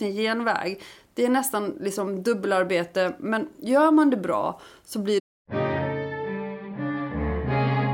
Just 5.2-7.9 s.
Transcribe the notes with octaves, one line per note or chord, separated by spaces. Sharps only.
F2 A2 C#3 D#4 G4
A4
G3
C#3 D4
D2 F3 F#3
C3 G#3 A#3 C#4 G#4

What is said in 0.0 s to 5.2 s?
en genväg. Det är nästan liksom dubbelarbete. Men gör man det bra så blir